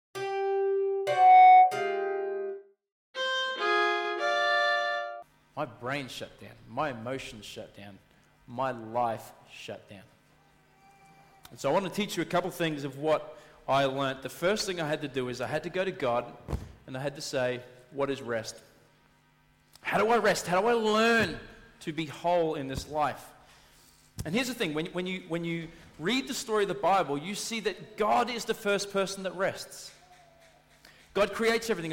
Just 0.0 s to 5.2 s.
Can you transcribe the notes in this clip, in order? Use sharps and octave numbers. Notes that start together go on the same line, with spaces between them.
G4
F#4 C5 D5 F#5
G#3 F4 G4
C5
F4 G#4
D5 F5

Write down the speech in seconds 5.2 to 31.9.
My brain shut down. My emotions shut down. My life shut down. And so I want to teach you a couple things of what I learnt. The first thing I had to do is I had to go to God and I had to say, What is rest? How do I rest? How do I learn to be whole in this life? And here's the thing when, when, you, when you read the story of the Bible, you see that God is the first person that rests. God creates everything.